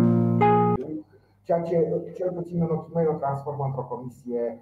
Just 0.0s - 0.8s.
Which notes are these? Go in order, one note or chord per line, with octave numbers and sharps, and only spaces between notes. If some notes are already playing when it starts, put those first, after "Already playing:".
Already playing: A#2 F3 A#3
G#4 G#5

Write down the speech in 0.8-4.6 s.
mediului, ceea ce cel puțin în ochii mei o transformă într-o comisie